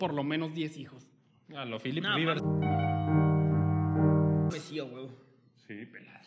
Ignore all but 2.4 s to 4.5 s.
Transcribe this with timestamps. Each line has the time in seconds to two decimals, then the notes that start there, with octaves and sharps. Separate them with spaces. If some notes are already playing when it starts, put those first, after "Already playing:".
Already playing: G2 D#3 G3
2.62 G2 F#5
2.71 F5
2.79 F#5
3.07 D#3 G3
3.51 G2
3.95 D#3 G3